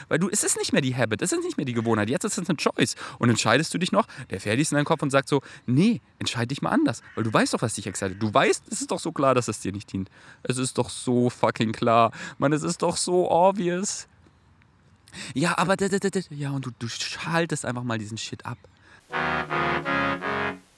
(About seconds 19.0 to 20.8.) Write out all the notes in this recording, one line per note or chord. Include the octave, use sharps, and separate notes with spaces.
D#2 D#3 F#3 B3
D#2 C#3 F3 G#3 B3
F2 C#3 G#3 C#4
F#2 C#3 G#3